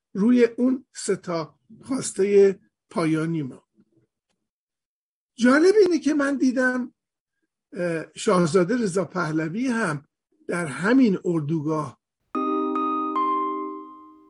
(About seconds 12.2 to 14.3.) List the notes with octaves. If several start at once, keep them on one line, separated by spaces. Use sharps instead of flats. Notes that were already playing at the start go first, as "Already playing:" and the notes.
C4 D#4 G4 D#6
D#6
C6